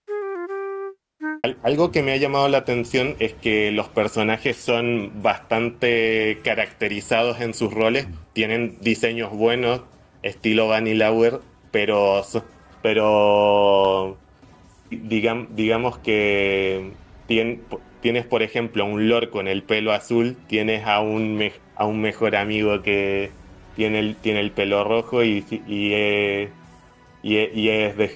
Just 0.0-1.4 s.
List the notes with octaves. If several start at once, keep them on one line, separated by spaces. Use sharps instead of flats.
G#4
G4
F4
G4
D#4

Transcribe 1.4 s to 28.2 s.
algo que me ha llamado la atención es que los personajes son bastante caracterizados en sus roles, tienen diseños buenos, estilo Vanillaware, pero, pero digamos que tienes, por ejemplo, un lord con el pelo azul, tienes a un, a un mejor amigo que tiene el, tiene el pelo rojo y, y eh, y, es